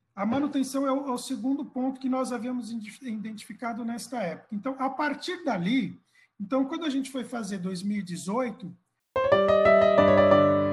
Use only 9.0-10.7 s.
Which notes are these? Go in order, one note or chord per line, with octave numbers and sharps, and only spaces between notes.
C5
C#5
G3 D5
D#5
G3 E5
D#5
G2 D5
C#5
D5
D3 D5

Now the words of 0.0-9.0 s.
A manutenção é o, é o, segundo ponto que nós havíamos identificado nesta época. Então, a partir dali, então, quando a gente foi fazer 2018,